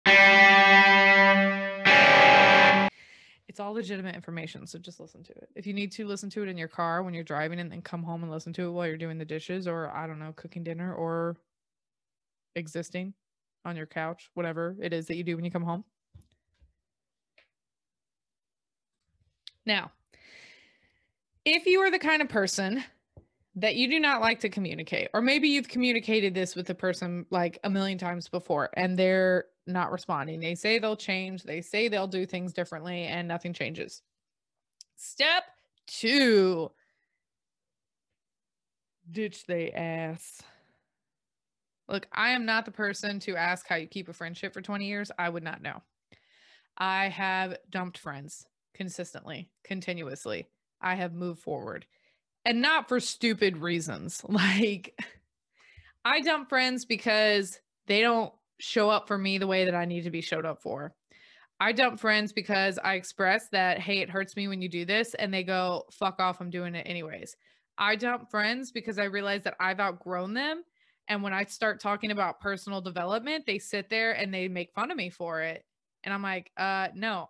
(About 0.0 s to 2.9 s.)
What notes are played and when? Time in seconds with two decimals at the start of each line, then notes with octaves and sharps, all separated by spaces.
0.07 G3
1.87 G3 C#4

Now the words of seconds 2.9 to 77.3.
it's all legitimate information. So just listen to it. If you need to listen to it in your car when you're driving and then come home and listen to it while you're doing the dishes or I don't know, cooking dinner or existing on your couch, whatever it is that you do when you come home. Now, if you are the kind of person that you do not like to communicate, or maybe you've communicated this with the person like a million times before and they're not responding. They say they'll change, they say they'll do things differently, and nothing changes. Step two ditch they ass. Look, I am not the person to ask how you keep a friendship for 20 years. I would not know. I have dumped friends consistently, continuously. I have moved forward and not for stupid reasons. Like, I dump friends because they don't show up for me the way that I need to be showed up for. I dump friends because I express that, hey, it hurts me when you do this. And they go, fuck off, I'm doing it anyways. I dump friends because I realize that I've outgrown them. And when I start talking about personal development, they sit there and they make fun of me for it. And I'm like, uh, no,